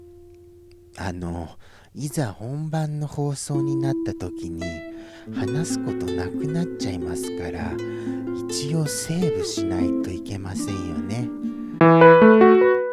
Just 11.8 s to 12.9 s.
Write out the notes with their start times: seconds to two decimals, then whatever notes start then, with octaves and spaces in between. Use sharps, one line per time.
11.81 E3
12.01 B4
12.22 A3
12.41 F#4
12.61 B4